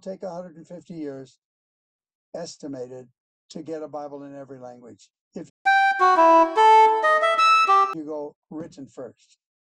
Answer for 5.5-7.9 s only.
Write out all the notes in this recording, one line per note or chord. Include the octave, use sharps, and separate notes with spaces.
G5
F#4
E4
A4
D#5
E5
E6
G4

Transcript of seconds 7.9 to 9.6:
you go written first.